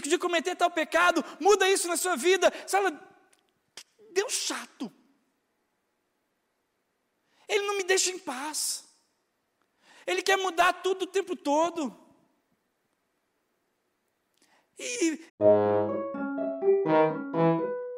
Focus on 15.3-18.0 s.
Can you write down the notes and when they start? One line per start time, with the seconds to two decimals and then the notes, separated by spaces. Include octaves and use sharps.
15.41 G#2 D#5
15.66 E4
15.89 C#5
16.14 C#4
16.38 E5
16.62 G4
16.86 D#3 B4
17.10 C#4
17.34 E3 B5
17.58 B4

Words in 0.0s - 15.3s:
de, cometer tal pecado, muda isso na sua vida. Fala, Deus chato. Ele não me deixa em paz. Ele quer mudar tudo o tempo todo. E